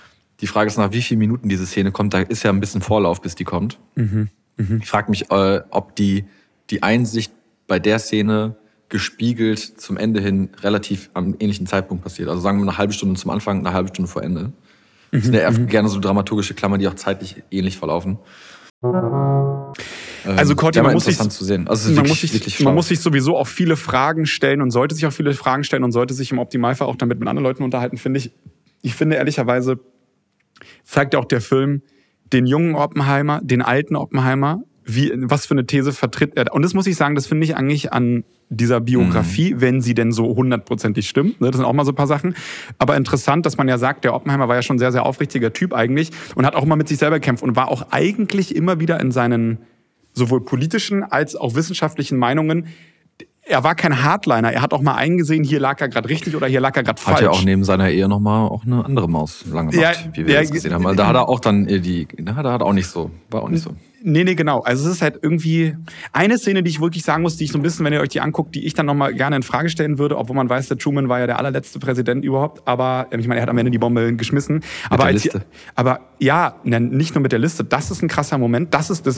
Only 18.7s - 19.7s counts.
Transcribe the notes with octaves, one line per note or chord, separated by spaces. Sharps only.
B2
F#3
A#2
C#3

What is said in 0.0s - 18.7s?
Die Frage ist, nach wie vielen Minuten diese Szene kommt. Da ist ja ein bisschen Vorlauf, bis die kommt. Mhm. Mhm. Ich frage mich, äh, ob die, die Einsicht bei der Szene gespiegelt zum Ende hin relativ am ähnlichen Zeitpunkt passiert. Also sagen wir eine halbe Stunde zum Anfang, eine halbe Stunde vor Ende. Das sind ja mhm. gerne so dramaturgische Klammern, die auch zeitlich ähnlich verlaufen.